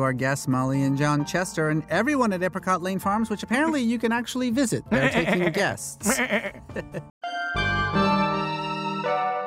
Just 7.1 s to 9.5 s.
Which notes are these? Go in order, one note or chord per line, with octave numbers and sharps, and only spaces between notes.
F5 G6
G1 G#4 C6 D6 F#6 G6
D#3 G3 A5 D6 E6
A#5 E6
B4 D5 F#5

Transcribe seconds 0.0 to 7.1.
our guests, Molly and John Chester, and everyone at Apricot Lane Farms, which apparently you can actually visit. They're taking guests.